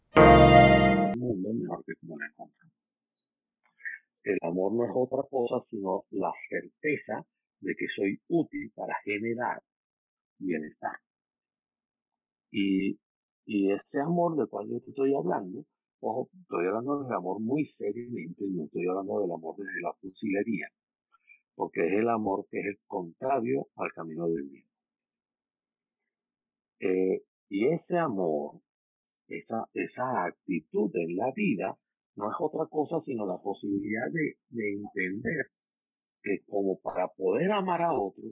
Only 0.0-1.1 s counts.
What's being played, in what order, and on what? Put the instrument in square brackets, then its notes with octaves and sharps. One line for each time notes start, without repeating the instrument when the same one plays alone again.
[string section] C2 D#5 F5 [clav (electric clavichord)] A2 D#3 F3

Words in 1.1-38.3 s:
mundo mejor que como lo encontró. El amor no es otra cosa sino la certeza de que soy útil para generar bienestar. Y, y ese amor del cual yo te estoy hablando, ojo, estoy hablando del amor muy seriamente, no estoy hablando del amor desde la fusilería, porque es el amor que es el contrario al camino del bien. Eh, y ese amor, esa, esa actitud en la vida, no es otra cosa sino la posibilidad de, de entender que como para poder amar a otro